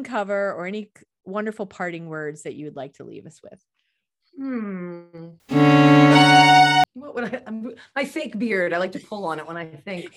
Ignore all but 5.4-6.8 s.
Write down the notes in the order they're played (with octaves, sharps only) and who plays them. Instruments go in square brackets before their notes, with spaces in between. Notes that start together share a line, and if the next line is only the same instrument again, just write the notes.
[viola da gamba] D3 C#4
[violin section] F#5 A#5